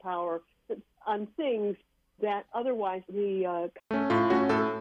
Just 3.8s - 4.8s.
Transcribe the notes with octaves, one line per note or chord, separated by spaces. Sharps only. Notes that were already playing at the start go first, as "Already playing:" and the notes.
A3 C#4
A2 F4
A3 C#4 F#4
A2 A4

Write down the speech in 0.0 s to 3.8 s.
power on things that otherwise the uh,